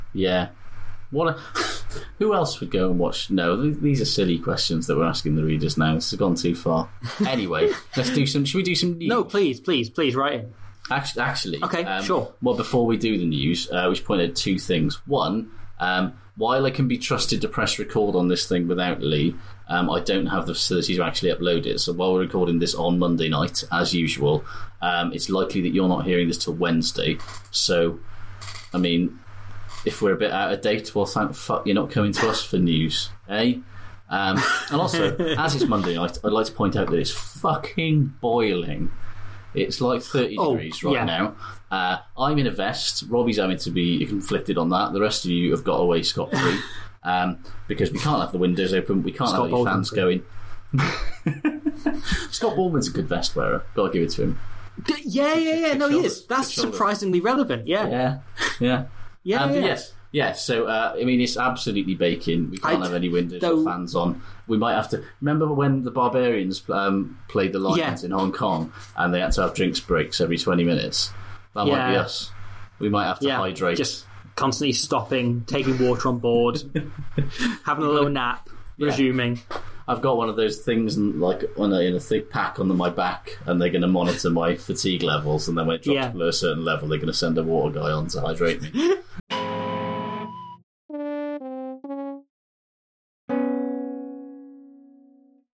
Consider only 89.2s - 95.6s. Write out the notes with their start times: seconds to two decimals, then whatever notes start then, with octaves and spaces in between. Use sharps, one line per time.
89.31 G#2 B2 F3 G#3 A3 C4 B5
90.90 D4
91.41 C4
91.84 C#4
93.29 B3 C#4